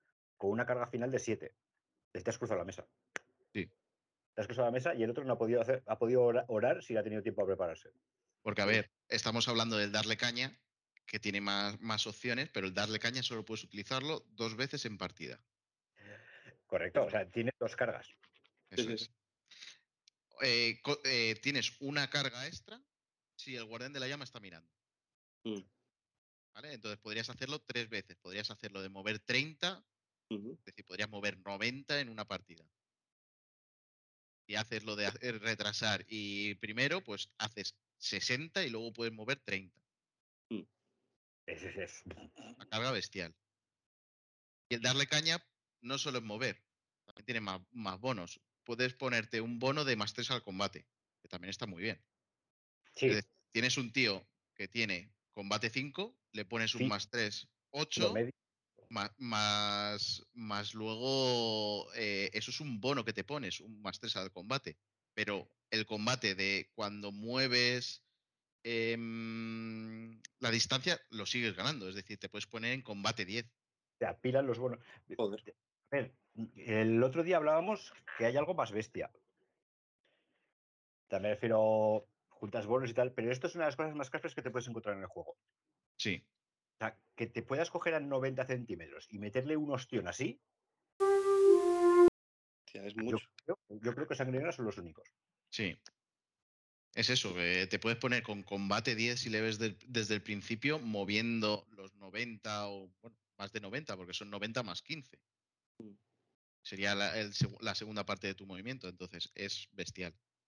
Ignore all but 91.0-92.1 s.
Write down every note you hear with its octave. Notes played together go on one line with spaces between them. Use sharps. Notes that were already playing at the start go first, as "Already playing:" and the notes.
Already playing: G4
F4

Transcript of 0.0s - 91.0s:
con una carga final de 7. Te has cruzado la mesa. Sí. Te has cruzado la mesa y el otro no ha podido, hacer, ha podido ora- orar si ha tenido tiempo a prepararse. porque a ver, estamos hablando del darle caña, que tiene más, más opciones, pero el darle caña solo puedes utilizarlo dos veces en partida. Correcto, o sea, tiene dos cargas. Eso es. Eh, eh, tienes una carga extra si el guardián de la llama está mirando. Mm. ¿Vale? Entonces podrías hacerlo tres veces. Podrías hacerlo de mover 30, Es decir, podrías mover 90 en una partida. Y haces lo de hacer- retrasar y primero, pues haces 60 y luego puedes mover 30. Es, es- es- Una carga bestial. Y el darle caña no solo es mover, también tiene más, más bonos. Puedes ponerte un bono de más 3 al combate, que también está muy bien. Sí, Es decir, tienes un tío que tiene combate 5, le pones un Sí. más 3, lo 8, medio- más, más, más luego, eh, eso es un bono que te pones, un más 3 al combate. Pero el combate de cuando mueves em, la distancia lo sigues ganando. Es decir, te puedes poner en combate 10. Te apilan los bonos. Joder. A ver, el otro día hablábamos que hay algo más bestia. También refiero juntas bonos y tal, pero esto es una de las cosas más cafres que te puedes encontrar en el juego. Sí. O sea, que te puedas coger a 90 centímetros y meterle un ostión así,